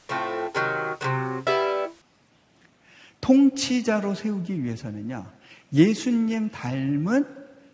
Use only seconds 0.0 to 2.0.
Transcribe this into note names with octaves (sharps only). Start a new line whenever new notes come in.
A2 F3 A3 C4
C3 D#3 F#3
C3 D#3 F#3
G3 B3 E4